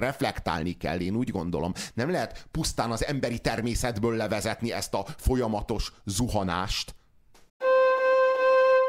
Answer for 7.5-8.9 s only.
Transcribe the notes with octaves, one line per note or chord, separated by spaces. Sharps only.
C5
C5
C5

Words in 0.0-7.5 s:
reflektálni kell, én úgy gondolom. Nem lehet pusztán az emberi természetből levezetni ezt a folyamatos zuhanást,